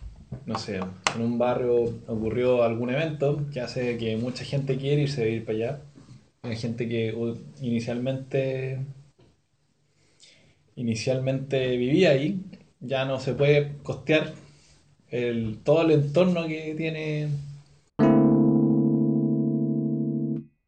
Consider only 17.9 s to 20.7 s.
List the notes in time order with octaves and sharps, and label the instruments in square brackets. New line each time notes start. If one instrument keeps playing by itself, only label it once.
[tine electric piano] D3 A3 A#3 C4 E4